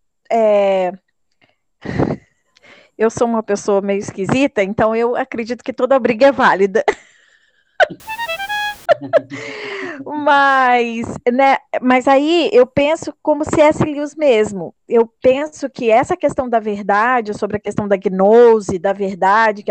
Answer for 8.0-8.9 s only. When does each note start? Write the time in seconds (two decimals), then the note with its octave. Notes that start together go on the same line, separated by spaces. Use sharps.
8.07 A5
8.17 A#5
8.28 E5
8.38 G5
8.48 G#5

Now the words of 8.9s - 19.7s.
mas, né, mas aí eu penso como C.S. Lewis mesmo. Eu penso que essa questão da verdade, sobre a questão da gnose, da verdade, que